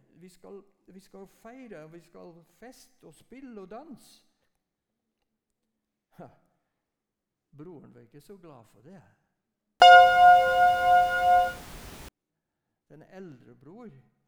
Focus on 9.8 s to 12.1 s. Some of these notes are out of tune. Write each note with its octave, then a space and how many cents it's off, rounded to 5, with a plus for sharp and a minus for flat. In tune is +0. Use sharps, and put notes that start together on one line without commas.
C5 +0 F5 +45